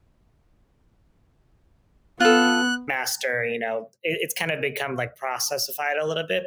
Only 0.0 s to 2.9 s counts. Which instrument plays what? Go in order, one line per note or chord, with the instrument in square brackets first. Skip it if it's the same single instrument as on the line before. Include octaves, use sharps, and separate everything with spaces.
[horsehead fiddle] B3 [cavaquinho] F4 A4 [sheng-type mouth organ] F#6